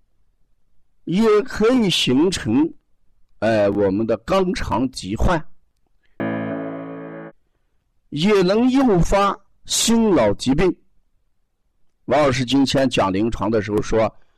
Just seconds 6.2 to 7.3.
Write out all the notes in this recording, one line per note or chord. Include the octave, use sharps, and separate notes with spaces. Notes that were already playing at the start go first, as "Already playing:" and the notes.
Already playing: A1 A2 E3
A1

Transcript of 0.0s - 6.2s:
也可以形成，哎，我们的肛肠疾患，